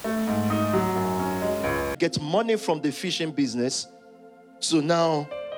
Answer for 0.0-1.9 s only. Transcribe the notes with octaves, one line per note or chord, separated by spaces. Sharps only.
A3
G#2
D#4
F#3
F#2
C#4
G#3
C#2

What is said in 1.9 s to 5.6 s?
get money from the fishing business to now